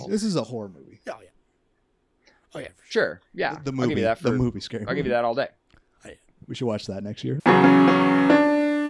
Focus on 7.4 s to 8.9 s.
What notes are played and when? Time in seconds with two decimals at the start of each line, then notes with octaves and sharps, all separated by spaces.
7.46 E2 C#3 F#3 C#4
7.64 C#4
7.88 C#4
8.30 D4